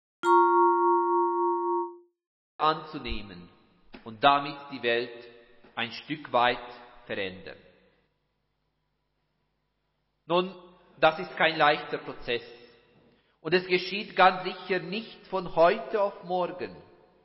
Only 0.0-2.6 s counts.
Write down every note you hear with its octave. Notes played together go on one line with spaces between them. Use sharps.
F4 A#5 C#6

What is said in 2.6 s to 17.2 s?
anzunehmen und damit die Welt ein Stück weit verändern. Nun, das ist kein leichter Prozess. Und es geschieht ganz sicher nicht von heute auf morgen.